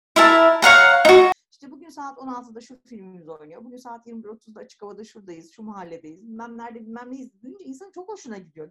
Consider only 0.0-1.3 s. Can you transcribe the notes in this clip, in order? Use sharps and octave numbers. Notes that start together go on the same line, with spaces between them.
E4 A#4 E5 A5
C#5 F5 F#5 A#5
D#4 F#4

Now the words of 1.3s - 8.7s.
işte bugün saat 16'da şu filmimiz oynuyor, bugün saat 21.30'da açık havada şuradayız, şu mahalledeyiz, bilmem nerede bilmem neyiz duyunca insanın çok hoşuna gidiyor.